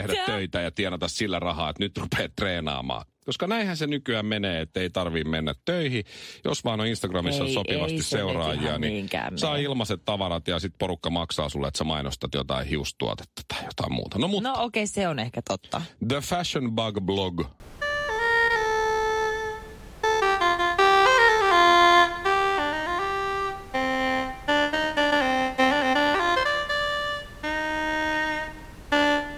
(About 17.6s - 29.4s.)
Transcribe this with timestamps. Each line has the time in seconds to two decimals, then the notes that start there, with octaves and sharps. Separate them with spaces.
17.82 D5
18.10 A4
18.19 A#4
18.50 A#4
18.56 A4
20.04 A4
20.22 G4
20.41 F4
20.59 F4
20.79 G4
21.07 C5
21.18 A#4
21.29 A4
21.41 G4
21.52 F4
22.25 G4
22.59 D4
22.72 D#4
22.87 F4
22.99 G4
23.74 C4
24.48 D4
24.73 D#4
24.97 D4
25.12 D4
25.21 C4
25.59 C4
25.72 D4
25.83 C4
25.95 D4
26.15 G4
26.20 F4
26.36 C5
26.46 D5
26.70 D5
27.44 D#4
28.92 D4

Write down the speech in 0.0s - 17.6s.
tehdä töitä ja tienata sillä rahaa, että nyt rupeat treenaamaan? Koska näinhän se nykyään menee, että ei tarvii mennä töihin. Jos vaan on Instagramissa Ei, sopivasti ei se seuraajia, niin saa mene. ilmaiset tavarat ja sitten porukka maksaa sulle, että sä mainostat jotain hiustuotetta tai jotain muuta. No mutta No okei, okay, se on ehkä totta. The Fashion Bug Blog